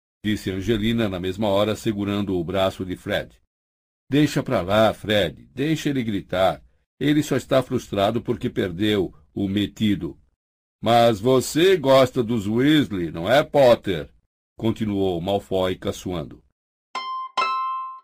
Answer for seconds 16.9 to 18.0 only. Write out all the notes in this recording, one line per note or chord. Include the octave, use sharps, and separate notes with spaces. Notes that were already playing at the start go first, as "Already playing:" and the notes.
C6
C6 E6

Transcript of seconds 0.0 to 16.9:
disse Angelina na mesma hora, segurando o braço de Fred. Deixa pra lá, Fred. Deixa ele gritar. Ele só está frustrado porque perdeu o metido. Mas você gosta dos Weasley, não é, Potter? Continuou Malfoy caçoando.